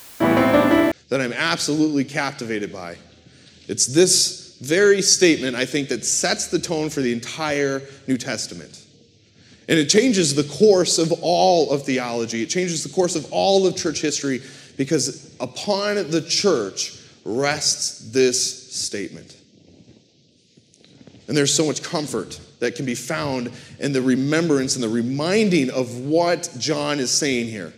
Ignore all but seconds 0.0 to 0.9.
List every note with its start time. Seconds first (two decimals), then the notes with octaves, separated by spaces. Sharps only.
0.20 A2 E3 G3 B3 E4
0.37 C4
0.54 D4
0.71 E4